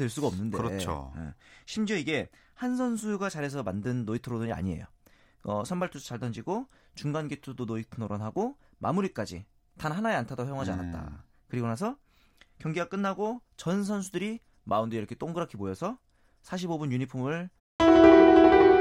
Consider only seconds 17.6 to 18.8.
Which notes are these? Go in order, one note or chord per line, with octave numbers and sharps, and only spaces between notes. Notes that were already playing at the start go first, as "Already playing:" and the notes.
E4
F#4
E4
G4
F#4
G4
F#4
E4
F#4
G4
F#4